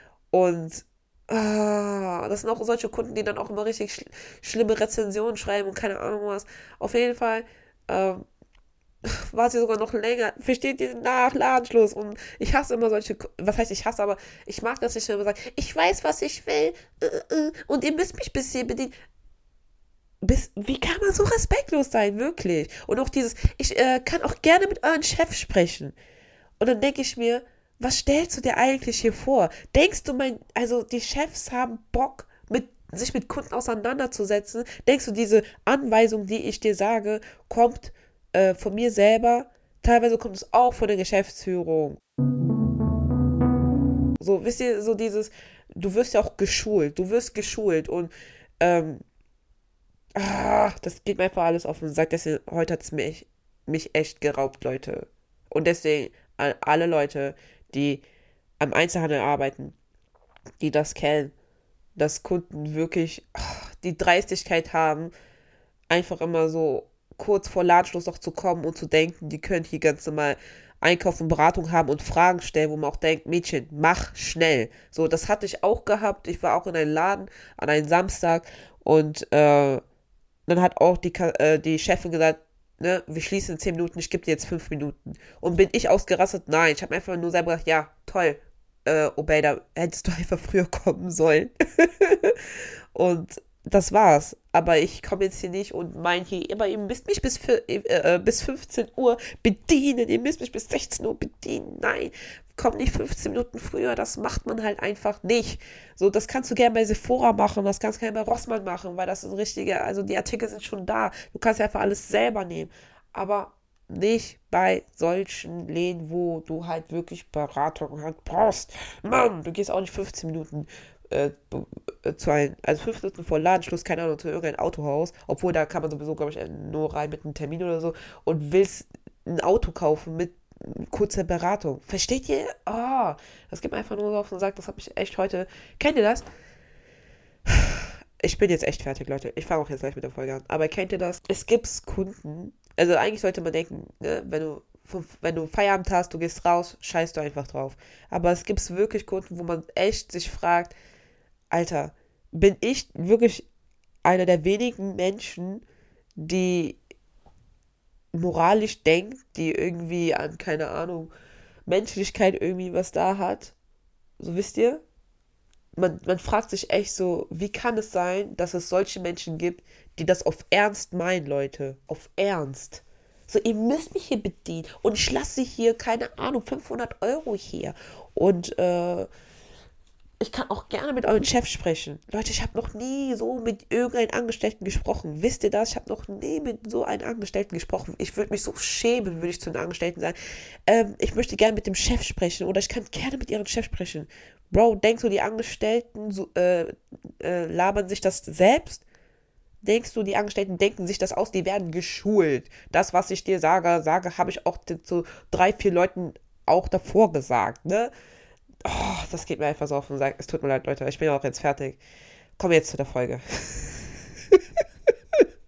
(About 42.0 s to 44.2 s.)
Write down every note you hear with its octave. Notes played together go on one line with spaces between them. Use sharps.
C#3 B3
E3
A3
D#2
A3
D#2
C#3 B3
E3
B3
D#2
C#4
D#2